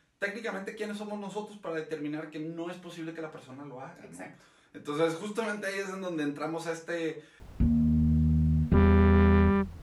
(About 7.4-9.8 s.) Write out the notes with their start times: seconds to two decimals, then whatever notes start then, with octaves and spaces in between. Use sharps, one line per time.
7.60 D#2
8.72 E2 G3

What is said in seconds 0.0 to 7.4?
técnicamente, ¿quiénes somos nosotros para determinar que no es posible que la persona lo haga? ¿no? Exacto. Entonces, justamente ahí es en donde entramos a este...